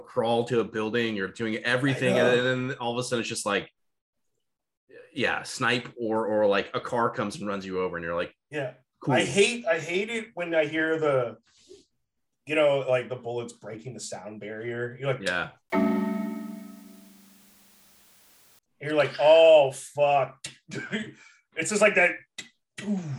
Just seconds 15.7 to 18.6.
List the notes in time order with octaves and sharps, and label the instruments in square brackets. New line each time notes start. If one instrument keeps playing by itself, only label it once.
[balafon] G3 A3 C#4 D4 F#4 E5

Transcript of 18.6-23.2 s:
you're like oh fuck. It's just like that. Ooh,